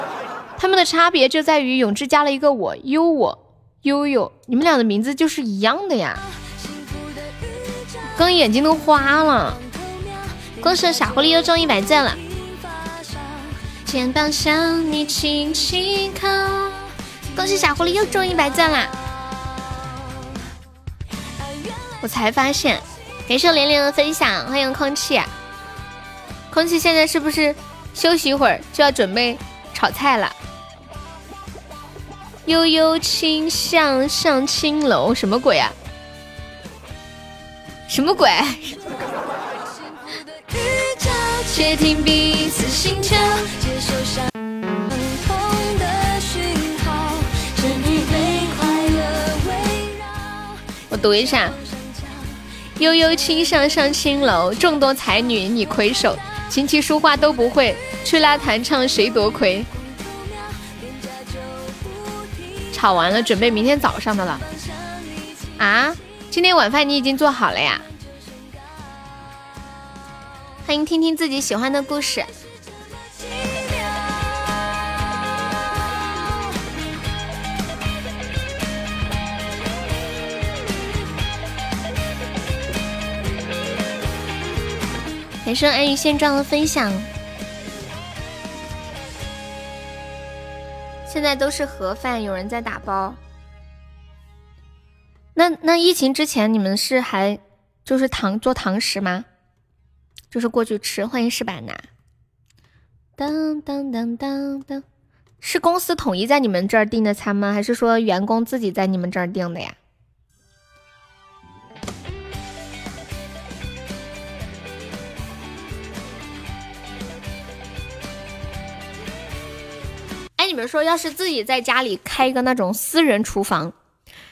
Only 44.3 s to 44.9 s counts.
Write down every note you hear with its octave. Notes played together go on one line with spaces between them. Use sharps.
A3
F#3
G#3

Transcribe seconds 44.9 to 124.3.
我读一下：悠悠轻上上青楼，众多才女你魁首，琴棋书画都不会，吹拉弹唱谁夺魁？吵完了，准备明天早上的了。啊，今天晚饭你已经做好了呀？欢迎听听自己喜欢的故事。感谢安于现状的分享。现在都是盒饭，有人在打包。那那疫情之前，你们是还就是堂做堂食吗？就是过去吃。欢迎石板拿。当当当当当，是公司统一在你们这儿订的餐吗？还是说员工自己在你们这儿订的呀？你们说，要是自己在家里开一个那种私人厨房，